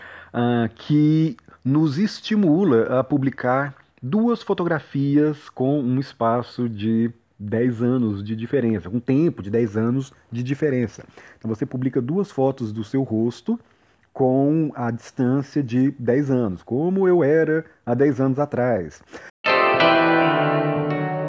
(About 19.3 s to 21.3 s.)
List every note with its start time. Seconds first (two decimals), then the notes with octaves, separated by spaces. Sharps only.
19.46 G2 A3 C4 F4 G4 A4 C5 D#5
19.80 B2 E3 A3 C4 B4 D5 E5 G5
20.22 D3 D#3
20.90 F#3 F#4